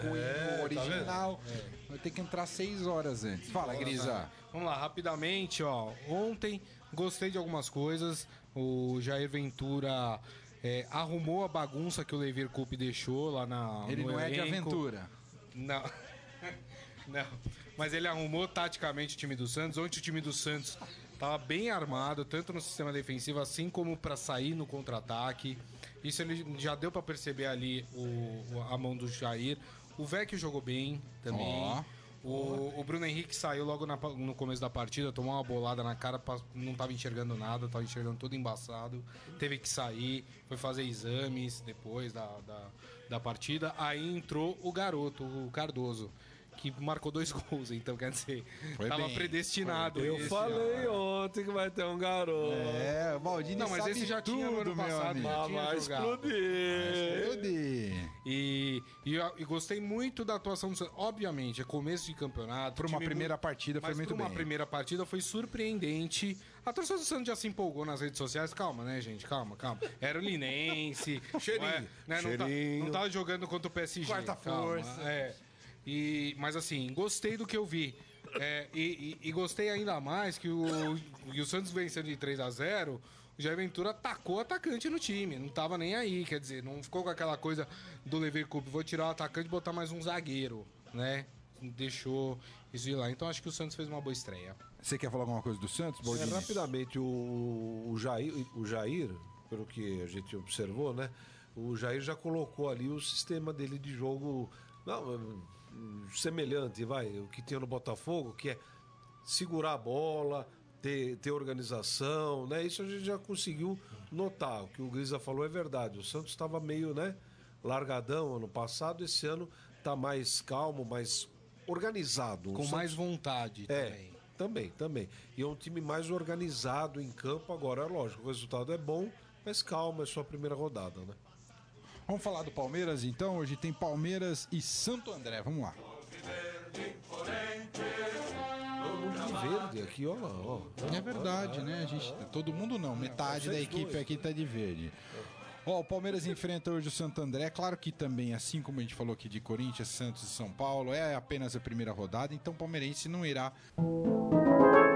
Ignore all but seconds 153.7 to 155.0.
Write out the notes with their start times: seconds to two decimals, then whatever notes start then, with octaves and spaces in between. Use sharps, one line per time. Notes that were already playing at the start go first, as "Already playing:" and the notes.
153.78 E3
154.05 A3 C4
154.32 E3 D#4
154.45 C#4 E4
154.59 C4 G#4 C5
154.73 A4 C#5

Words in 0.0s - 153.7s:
o É, hino tá original. Vai ter que entrar seis horas antes. Fala, Grisa. Vamos lá, rapidamente, ó. Ontem gostei de algumas coisas. O Jair Ventura é, arrumou a bagunça que o Lever Cup deixou lá na. Ele no não é de elenco. aventura. Não. Não. Mas ele arrumou taticamente o time do Santos. Ontem o time do Santos estava bem armado, tanto no sistema defensivo assim como para sair no contra-ataque. Isso ele já deu para perceber ali o, a mão do Jair. O Vecchio jogou bem também. Ó. O, o Bruno Henrique saiu logo na no começo da partida, tomou uma bolada na cara, não estava enxergando nada, estava enxergando tudo embaçado. Teve que sair, foi fazer exames depois da, da, da partida. Aí entrou o garoto, o Cardoso, que marcou dois gols. Então, quer dizer, Foi estava bem. predestinado. Eu esse falei ontem que vai ter um garoto. É, o Maldini Não, mas sabe esse já tinha no tudo, ano meu passado, amigo. já Ah, tinha vai jogado. explodir. De... E, e, eu- e gostei muito da atuação do Santos. Obviamente, é começo de campeonato. Pra uma primeira muito- partida foi mas muito pra uma bem. primeira partida foi surpreendente. A torcida do Santos já se empolgou nas redes sociais. Calma, né, gente? Calma, calma. Era o Linense. Cheirinho, não é- né, não, tá, cheirinho. não tava jogando contra o PSG. Quarta calma, força. É. E, mas assim, gostei do que eu vi. É, e, e- e gostei ainda mais que o, e o Santos vencendo de 3 a 0 o Jair Ventura tacou o atacante no time, não tava nem aí, quer dizer, não ficou com aquela coisa do Lever Cup, vou tirar o atacante e botar mais um zagueiro, né? Deixou isso ir lá. Então acho que o Santos fez uma boa estreia. Você quer falar alguma coisa do Santos, É, Maldini? rapidamente, o, o, Jair, o Jair, pelo que a gente observou, né? O Jair já colocou ali o sistema dele de jogo não, hum, semelhante, vai, o que tinha no Botafogo, que é segurar a bola, ter, ter organização, né? Isso a gente já conseguiu notar. O que o Grisa falou é verdade. O Santos estava meio, né, largadão ano passado, esse ano tá mais calmo, mais organizado. Com Santos- mais vontade é, também. também, também. E é um time mais organizado em campo. Agora, é lógico, o resultado é bom, mas calma, é só a primeira rodada, né? Vamos falar do Palmeiras, então? Hoje tem Palmeiras e Santo André. Vamos lá. De verde aqui, ó ó. É verdade, né? A gente, todo mundo não, metade da equipe aqui tá de verde. Ó, o Palmeiras enfrenta hoje o Santo André. Claro que também, assim como a gente falou aqui de Corinthians, Santos e São Paulo, é apenas a primeira rodada, então o palmeirense não irá